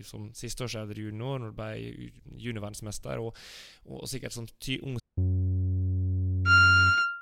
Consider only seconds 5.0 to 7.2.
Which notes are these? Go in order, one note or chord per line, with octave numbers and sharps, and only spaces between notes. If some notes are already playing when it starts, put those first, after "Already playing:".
F#2
F6